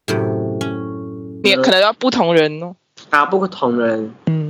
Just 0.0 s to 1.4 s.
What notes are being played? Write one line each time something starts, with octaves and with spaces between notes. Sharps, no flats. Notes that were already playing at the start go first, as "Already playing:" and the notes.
F#2 A2 C3
C#4